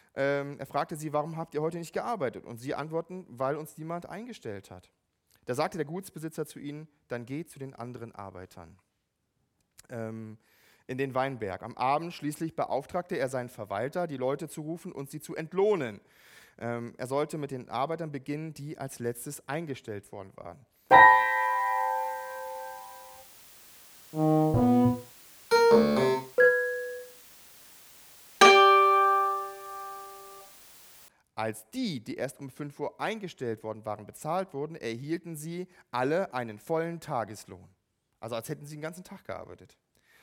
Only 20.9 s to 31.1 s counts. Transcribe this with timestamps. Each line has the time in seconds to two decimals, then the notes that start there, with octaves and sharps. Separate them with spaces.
20.91 C5 G5 A5 B5 A#6
24.14 D#3
24.54 A#2 B3
25.51 A#4
25.71 D2
25.97 C3
26.38 B4 G#6
28.41 G4 D5 G5